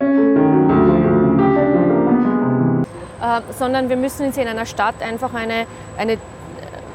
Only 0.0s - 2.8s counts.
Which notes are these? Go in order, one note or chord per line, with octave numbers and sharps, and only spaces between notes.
C#4
A3
D#3
F#3
D2
F3
D2
C#3
G4
D4
F3
A#3
B3
G#3
C3
E3